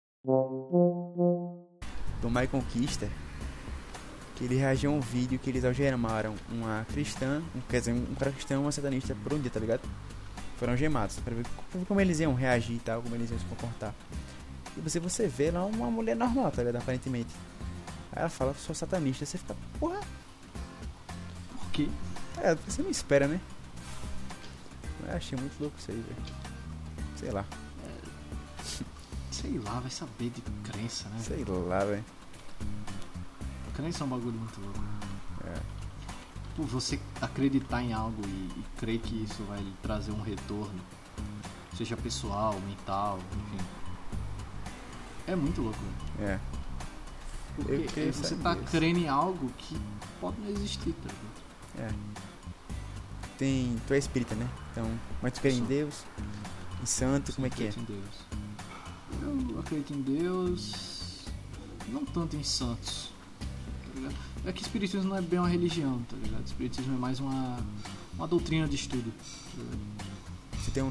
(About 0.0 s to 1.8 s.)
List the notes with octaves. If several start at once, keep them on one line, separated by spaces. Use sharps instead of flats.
C3
F3
F3